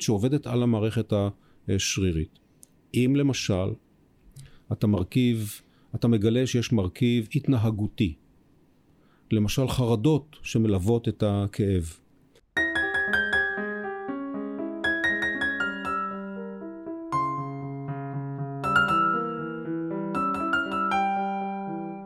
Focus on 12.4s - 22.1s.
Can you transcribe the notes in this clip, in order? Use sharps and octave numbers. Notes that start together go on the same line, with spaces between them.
E4 A#6
G#6
G4
G#6
G#3
G6
G4 G#6
G#3
G4
C#4
G#3
E4
E4 G#6
A#6
G#3
A#6
C#4
G#6
G3 F6
G3 E6
G3
A#4
E4
E4
C#3 C6
C#3
C#3
C#3
C#3
C#3
G3 E6
F6
E3 E6
A#3
E3
E3
G3
C#4 E6
E6
E4
F6
G3
E6
G3 G5
G3
G3
E3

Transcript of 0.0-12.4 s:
שעובדת על המערכת השרירית. אם למשל אתה מרכיב, אתה מגלה שיש מרכיב התנהגותי, למשל חרדות שמלוות את הכאב,